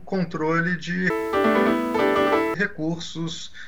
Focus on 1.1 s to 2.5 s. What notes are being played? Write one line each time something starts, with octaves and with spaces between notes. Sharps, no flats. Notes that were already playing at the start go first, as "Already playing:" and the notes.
Already playing: E4 A4
D4 G4
A3 D4
G3 B3
B3 E4
A4
D4 G4
D4 G4
G4
E4 A4